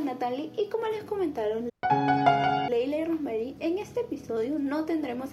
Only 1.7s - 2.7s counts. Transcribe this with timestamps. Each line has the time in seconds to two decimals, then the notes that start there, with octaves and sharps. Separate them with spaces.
1.83 F#5
1.90 C#3 G#5
2.08 F#5
2.26 C#3 F5
2.44 F#5